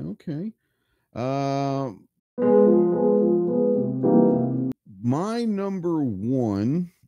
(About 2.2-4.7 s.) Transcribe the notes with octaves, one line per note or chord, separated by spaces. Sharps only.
G#3 B3
F3
G#3 B3
F3
G#3 B3
C3
E3 G3 A#3 D#4
C3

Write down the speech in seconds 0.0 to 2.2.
Okay. Uh,